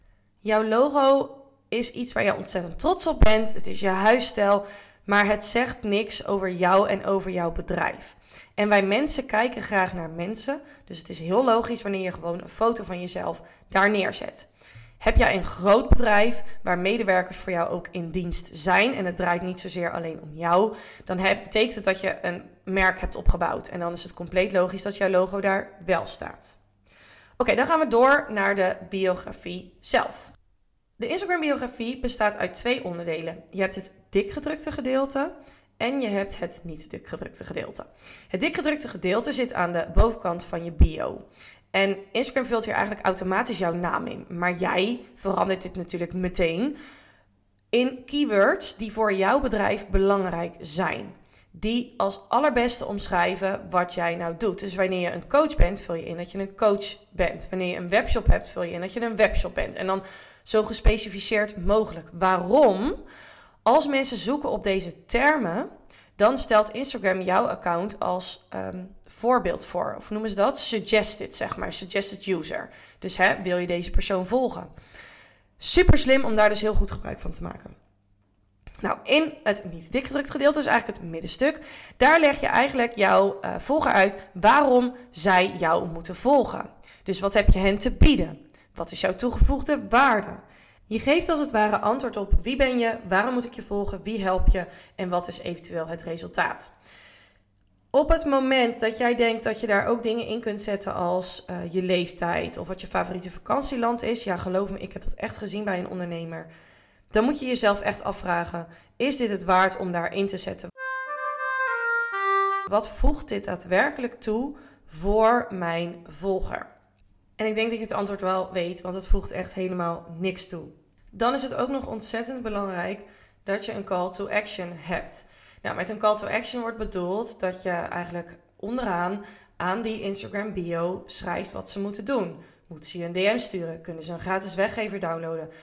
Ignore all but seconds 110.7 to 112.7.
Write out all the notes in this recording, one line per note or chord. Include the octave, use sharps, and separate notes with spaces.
C5
D5
C5
D5
C5
C5
A#4
G4
G4